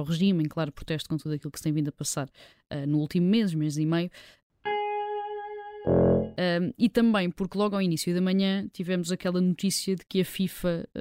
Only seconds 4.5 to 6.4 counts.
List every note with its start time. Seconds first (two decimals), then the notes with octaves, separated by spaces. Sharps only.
4.65 G#4
5.85 F1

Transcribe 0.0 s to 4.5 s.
regime, em claro protesto contra tudo aquilo que se tem vindo a passar no último mês, mês e meio,